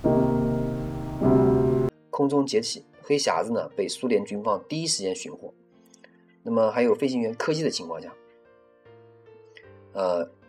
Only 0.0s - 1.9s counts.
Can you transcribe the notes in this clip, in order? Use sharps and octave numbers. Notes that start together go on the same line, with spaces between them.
C3 D#3 A#3 D#4
D2 C3 G3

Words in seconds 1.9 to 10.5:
空中解体，黑匣子呢被苏联军方第一时间寻获。那么还有飞行员客机的情况下，呃，